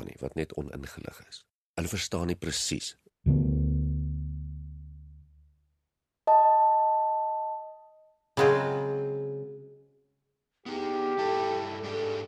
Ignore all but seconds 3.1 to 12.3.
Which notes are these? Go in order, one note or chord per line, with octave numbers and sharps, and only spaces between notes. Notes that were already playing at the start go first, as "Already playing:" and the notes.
D2 D3 D#3 B3
D#5 A5
C#3 F#3 G#3 C4 F4
B3 D#4 G4 G#4
G2 E4 A4 A5
G#2 D4 G4 A4